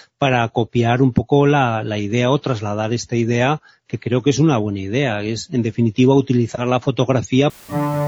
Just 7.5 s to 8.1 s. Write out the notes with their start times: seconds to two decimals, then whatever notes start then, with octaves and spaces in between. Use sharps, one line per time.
7.72 D3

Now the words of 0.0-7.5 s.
para copiar un poco la, la, idea o trasladar esta idea que creo que es una buena idea. Es, en definitiva, utilizar la fotografía